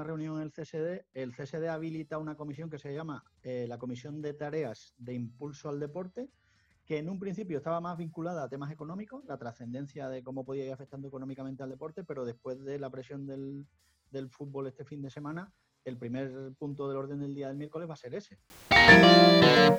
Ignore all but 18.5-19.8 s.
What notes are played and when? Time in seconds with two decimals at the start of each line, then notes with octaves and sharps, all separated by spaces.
18.72 G4 A#4 F5 G#5 A#6 C#7
18.88 F3 G3 A#3 E4 G#6 A6 D7
19.03 F4 D5
19.42 B2 D3
19.56 F#3 A#3